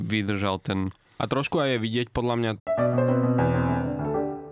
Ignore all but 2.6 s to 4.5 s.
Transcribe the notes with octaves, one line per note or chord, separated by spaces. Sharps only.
E5
B2 D5
B2 C5
C4 B4
B2
E2
C4
E1
D3
D2
A4
D3 G4